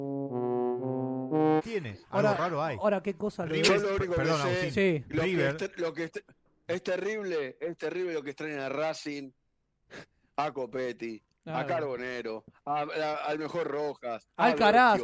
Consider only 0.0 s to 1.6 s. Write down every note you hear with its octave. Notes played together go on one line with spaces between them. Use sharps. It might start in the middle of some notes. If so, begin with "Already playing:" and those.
Already playing: C#3
B2
C3
D#3